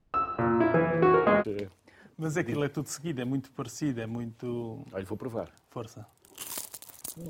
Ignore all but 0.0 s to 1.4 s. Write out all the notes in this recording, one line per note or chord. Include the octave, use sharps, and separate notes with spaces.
E6
A#2
E4
E3
F#4
A#4
G#3